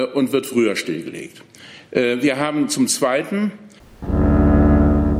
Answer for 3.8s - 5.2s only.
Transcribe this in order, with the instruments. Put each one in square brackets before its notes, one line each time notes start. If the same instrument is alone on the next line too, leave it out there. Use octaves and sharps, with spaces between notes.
[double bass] F#1 D2